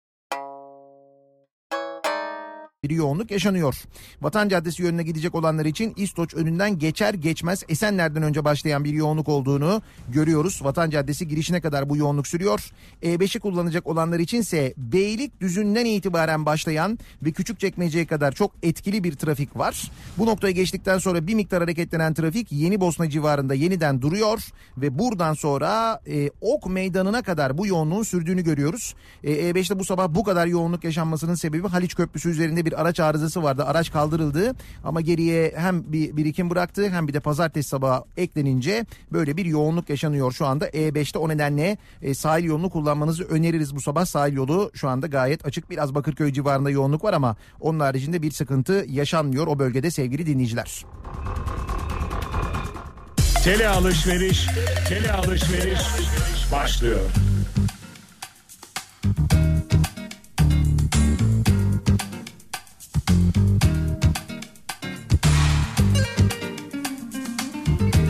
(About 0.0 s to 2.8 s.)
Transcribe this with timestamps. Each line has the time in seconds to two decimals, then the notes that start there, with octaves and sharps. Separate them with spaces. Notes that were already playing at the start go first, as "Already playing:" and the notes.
0.32 C#3
1.71 E3 C#5
2.04 G#3 A3 D#4 D5